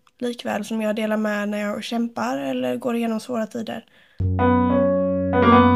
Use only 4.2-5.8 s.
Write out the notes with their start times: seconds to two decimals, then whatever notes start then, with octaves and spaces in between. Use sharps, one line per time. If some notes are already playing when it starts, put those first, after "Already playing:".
Already playing: F#2
4.39 B3
4.70 C#4
5.33 B3
5.42 A#3
5.52 B3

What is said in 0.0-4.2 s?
Likväl som jag delar med när jag kämpar eller går igenom svåra tider.